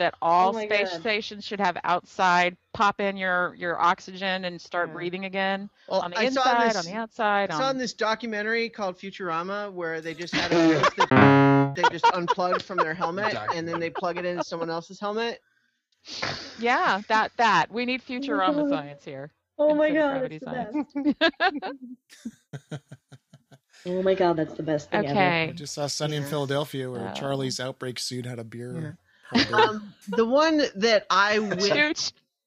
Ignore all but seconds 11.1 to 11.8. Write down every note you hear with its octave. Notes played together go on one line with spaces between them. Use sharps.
C3
G#2
C#3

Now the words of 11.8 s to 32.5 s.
they just unplugged from their helmet and then they plug it into someone else's helmet. Yeah, that that we need Futurama God. science here. Oh my god, that's the best. oh my god, that's the best thing ever. I just saw Sunny in Philadelphia where Oh. Charlie's outbreak suit had a beer. Um, the one that I wish Shoot.